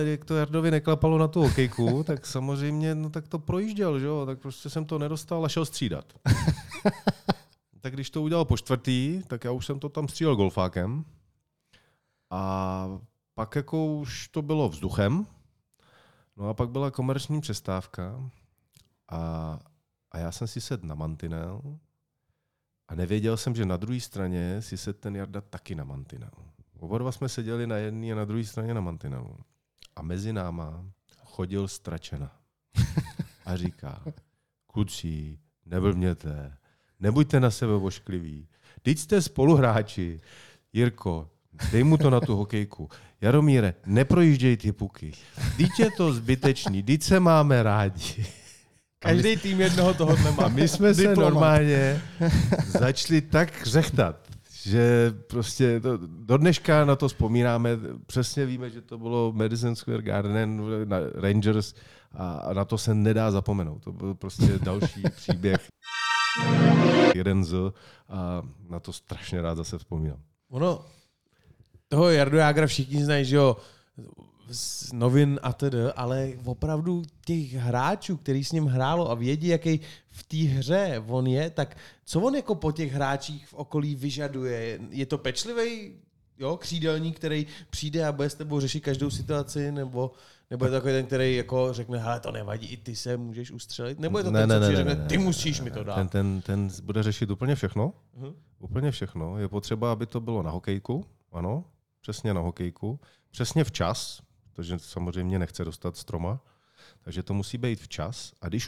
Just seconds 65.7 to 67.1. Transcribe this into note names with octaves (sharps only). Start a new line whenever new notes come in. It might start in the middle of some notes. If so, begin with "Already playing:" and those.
A#5 D6 E6 G6 A#6
A#2 C#3 E3 A#3
B3 D4 D#4 F4 F#4 C5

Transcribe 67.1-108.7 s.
jeden z a na to strašně rád zase vzpomínám. Ono, toho Jardu Jágra všichni znají, že jo, z novin a tedy, ale opravdu těch hráčů, který s ním hrálo a vědí, jaký v té hře on je, tak co on jako po těch hráčích v okolí vyžaduje? Je to pečlivý jo, křídelník, který přijde a bude s tebou řešit každou situaci, nebo, nebo je to takový ten, který jako řekne, hele, to nevadí, i ty se můžeš ustřelit, nebo je to ne, ten, ne, co ne, řekne, ne, ty musíš mi to dát. Ten, ten, ten bude řešit úplně všechno, uh-huh. úplně všechno. Je potřeba, aby to bylo na hokejku, ano, přesně na hokejku, přesně včas, protože samozřejmě nechce dostat stroma, takže to musí být včas. A když